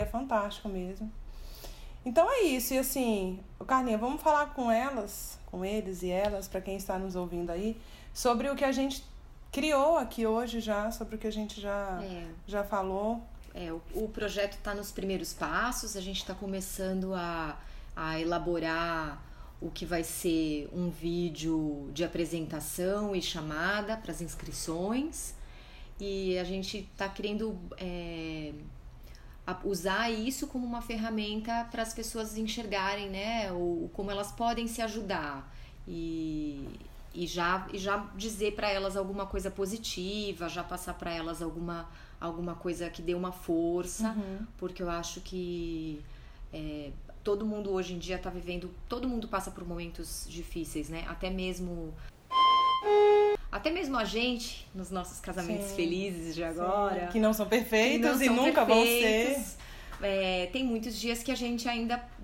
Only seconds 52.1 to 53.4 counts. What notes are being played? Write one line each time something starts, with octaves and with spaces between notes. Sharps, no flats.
C6
G#4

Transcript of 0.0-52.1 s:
é fantástico mesmo. Então é isso, e assim, Carlinha, vamos falar com elas, com eles e elas, para quem está nos ouvindo aí, sobre o que a gente criou aqui hoje já, sobre o que a gente já, é. já falou. É, o, o projeto está nos primeiros passos, a gente está começando a, a elaborar o que vai ser um vídeo de apresentação e chamada para as inscrições. E a gente está querendo é, usar isso como uma ferramenta para as pessoas enxergarem, né? O, como elas podem se ajudar. E, e já, e já dizer para elas alguma coisa positiva, já passar para elas alguma, alguma coisa que dê uma força, uhum. porque eu acho que é, todo mundo hoje em dia está vivendo, todo mundo passa por momentos difíceis, né? Até mesmo,